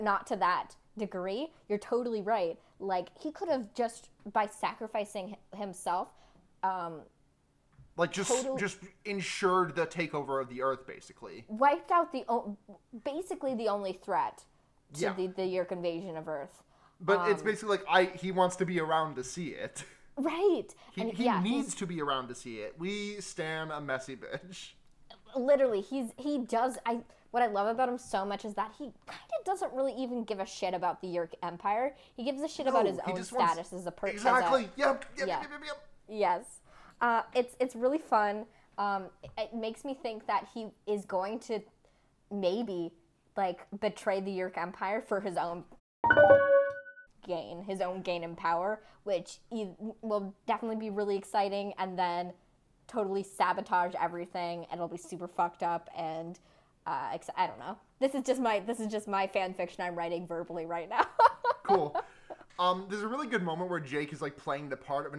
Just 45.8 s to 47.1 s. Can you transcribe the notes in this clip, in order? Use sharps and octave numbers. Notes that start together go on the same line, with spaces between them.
A#5
F#6
D5
G5
C#5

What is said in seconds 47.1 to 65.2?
gain his own gain in power which he will definitely be really exciting and then totally sabotage everything and it'll be super fucked up and uh, ex- I don't know. This is just my this is just my fan fiction I'm writing verbally right now. cool. Um, there's a really good moment where Jake is like playing the part of an